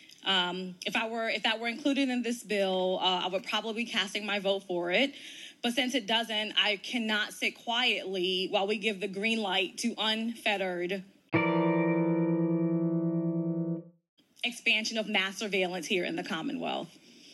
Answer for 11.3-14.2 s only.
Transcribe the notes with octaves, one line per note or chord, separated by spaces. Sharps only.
E3 F3 A#4 D5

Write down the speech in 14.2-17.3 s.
expansion of mass surveillance here in the Commonwealth.